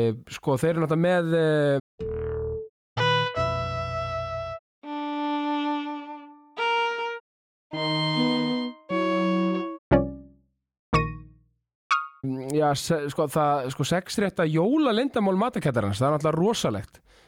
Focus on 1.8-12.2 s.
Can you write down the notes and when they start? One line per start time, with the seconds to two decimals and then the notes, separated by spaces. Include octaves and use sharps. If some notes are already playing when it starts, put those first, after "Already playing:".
2.00 D#1 A4
2.97 A#2 D#3 B4
3.36 A#1 F2 B2 E5
4.85 D4
6.58 A#4
7.73 D#3 D#4 C6
8.16 B3
8.90 F#3 E4 C#5
9.91 C2 F3 C#4 D5
10.93 A#1 D#3 C#6 A#6 D#7
11.91 C#6 D#6 F6